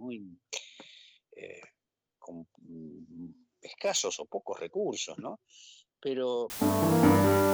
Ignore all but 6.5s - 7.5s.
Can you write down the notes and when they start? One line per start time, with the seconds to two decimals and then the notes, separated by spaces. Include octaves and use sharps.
6.61 G2 A3
6.82 E3
6.89 A#3
7.03 G2
7.17 D4
7.24 G3